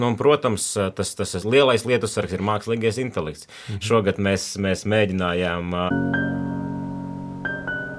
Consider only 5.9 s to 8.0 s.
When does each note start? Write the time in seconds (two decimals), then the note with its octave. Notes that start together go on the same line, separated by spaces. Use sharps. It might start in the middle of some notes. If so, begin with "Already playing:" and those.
Already playing: F#2 C#3 F#3 A#3 F#6
6.14 G6
7.45 G6
7.67 F#6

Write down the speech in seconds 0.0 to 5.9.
Nu, un, protams, tas, tas lielais lietu sargs ir mākslīgais intelekts. Mhm. Šogad mēs, mēs mēģinājām